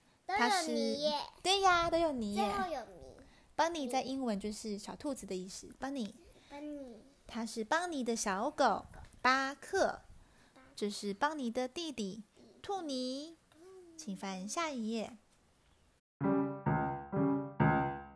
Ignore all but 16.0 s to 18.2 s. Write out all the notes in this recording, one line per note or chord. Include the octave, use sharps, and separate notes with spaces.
C#3 G3
C#2
C#3 G3
C#2